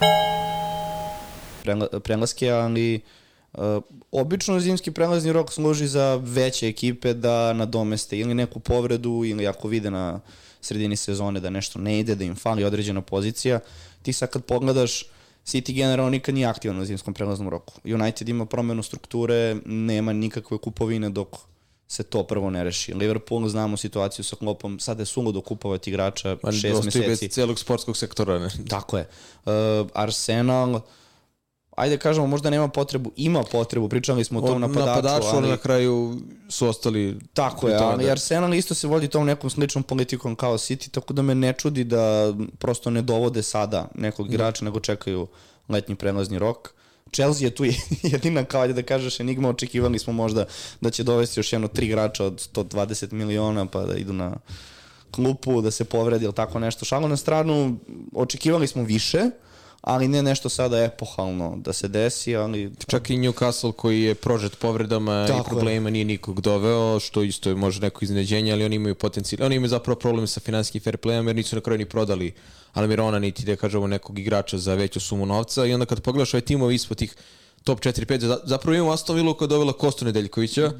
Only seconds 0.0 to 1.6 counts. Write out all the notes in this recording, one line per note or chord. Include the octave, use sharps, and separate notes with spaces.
E3 D#5 G#5 G7